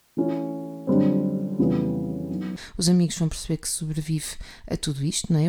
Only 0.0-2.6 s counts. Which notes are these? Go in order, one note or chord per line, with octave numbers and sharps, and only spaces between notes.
E3 A3 C#4 E4
F#2 D3 G3 C4
F2 C#3 E3 G3 B3
F#3 B3 D#4